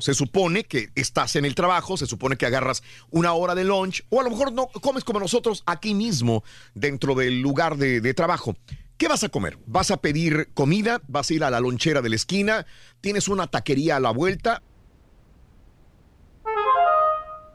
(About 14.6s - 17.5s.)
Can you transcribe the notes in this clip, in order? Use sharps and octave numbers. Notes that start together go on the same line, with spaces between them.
A4
G#4
C5
F5
D#5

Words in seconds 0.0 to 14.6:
Se supone que estás en el trabajo, se supone que agarras una hora de lunch, o a lo mejor no comes como nosotros aquí mismo, dentro del lugar de, de trabajo. ¿Qué vas a comer? ¿Vas a pedir comida? ¿Vas a ir a la lonchera de la esquina? ¿Tienes una taquería a la vuelta?